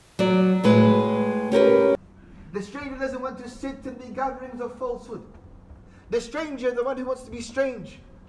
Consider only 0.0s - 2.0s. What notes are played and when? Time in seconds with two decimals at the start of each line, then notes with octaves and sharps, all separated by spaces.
0.19 F#3 D5
0.64 A2 G#3 B4
1.52 C#4 G4 A#4 B4